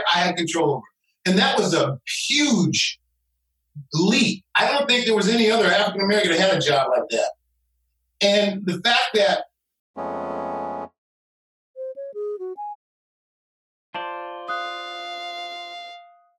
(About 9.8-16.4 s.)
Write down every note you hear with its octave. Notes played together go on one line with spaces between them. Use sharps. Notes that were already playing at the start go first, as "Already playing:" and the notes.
F2 G#3 A3 B3 C#4
C5
C#5
G#4
F#4
G#5
F4 C5 D5 A5
F5 D#6 F#6